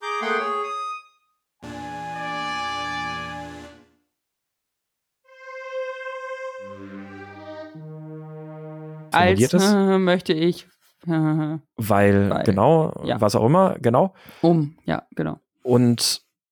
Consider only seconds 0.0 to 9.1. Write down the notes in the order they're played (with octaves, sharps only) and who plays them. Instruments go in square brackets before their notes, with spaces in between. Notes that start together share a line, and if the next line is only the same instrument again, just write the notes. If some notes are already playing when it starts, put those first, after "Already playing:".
[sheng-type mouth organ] G#4 A#5 D6 G6
A3 A#3 G#4 F#5 G5 C6
G#4 C#5
D#6
[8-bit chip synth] E2 A#2 D4 [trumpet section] G#5
[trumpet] D5
[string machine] C5
C5
G2
G4
D#4
[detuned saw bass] D#3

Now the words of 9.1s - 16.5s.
formuliert Als, ist. äh, möchte ich. äh, Weil, Weil, genau, ja. was auch immer, genau. um, ja, genau. Und